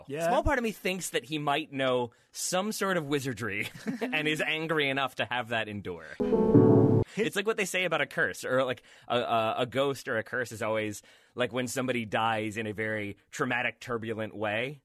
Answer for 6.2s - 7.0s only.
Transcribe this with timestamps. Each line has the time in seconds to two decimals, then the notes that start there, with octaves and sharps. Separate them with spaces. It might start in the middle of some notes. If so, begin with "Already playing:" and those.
Already playing: G#3 B3
6.32 F#3 A3
6.54 B2 D3
6.69 A2 C#3
6.82 B2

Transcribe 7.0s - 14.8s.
It's like what they say about a curse or like a, a, a ghost or a curse is always like when somebody dies in a very traumatic, turbulent way.